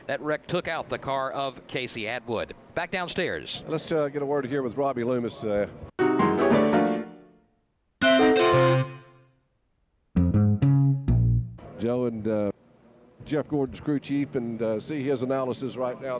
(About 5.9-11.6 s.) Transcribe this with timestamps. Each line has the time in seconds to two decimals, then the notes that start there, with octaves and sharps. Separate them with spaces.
5.99 C3 D#4 F#4
6.19 F#2 E3 G#3 C6
6.38 B3 E4 G4 G#4 C#5
6.51 A1 D3 A3 B4 C#5 D5
6.73 F3 A3 A#3 D4 F4 F#4
8.02 C4 E5 F#6 G7
8.19 D#4 A4 F#5
8.37 F4 C5 E5
8.53 C3 C5
10.17 F2
10.34 G#2
10.62 C#3
11.08 A#1